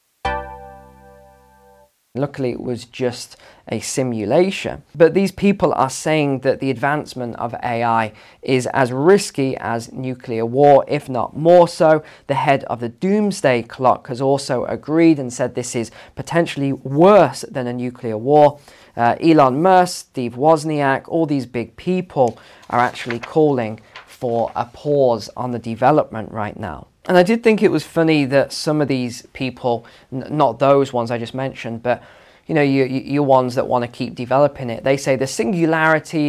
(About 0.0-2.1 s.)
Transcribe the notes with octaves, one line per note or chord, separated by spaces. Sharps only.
C2 B4 D5 G5 A5